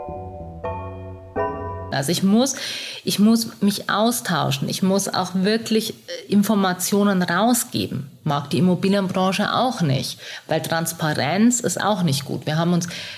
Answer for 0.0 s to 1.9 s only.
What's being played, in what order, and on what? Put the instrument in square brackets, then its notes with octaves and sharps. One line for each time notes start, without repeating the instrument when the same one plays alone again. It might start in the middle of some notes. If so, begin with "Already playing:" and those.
Already playing: [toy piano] F#4 B4 D5 F#5 A5
[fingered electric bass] E2
F#2
E2
[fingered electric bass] F#2 [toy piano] B4 E5 A5 C#6
[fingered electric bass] F#2 [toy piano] C#4 G#4 B4 E5 B5
[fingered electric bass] E2
F#2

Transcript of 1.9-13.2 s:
Also ich muss, ich muss mich austauschen. Ich muss auch wirklich äh, Informationen rausgeben. Mag die Immobilienbranche auch nicht, weil Transparenz ist auch nicht gut. Wir haben uns